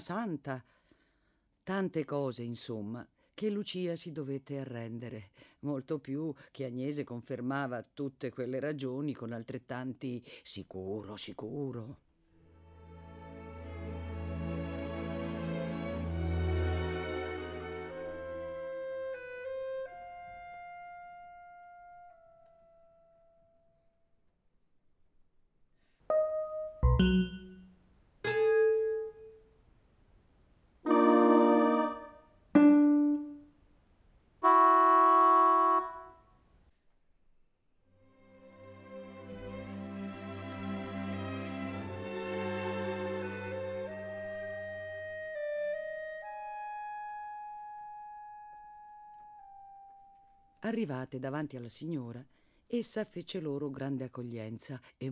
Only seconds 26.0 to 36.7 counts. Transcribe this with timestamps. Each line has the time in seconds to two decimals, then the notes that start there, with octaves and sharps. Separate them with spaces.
26.10 D#5
26.83 B1
26.99 F#3
28.24 G#4 A4
30.86 A#3 D4 D#4 F4 D5
32.55 D4
34.43 E4 F#4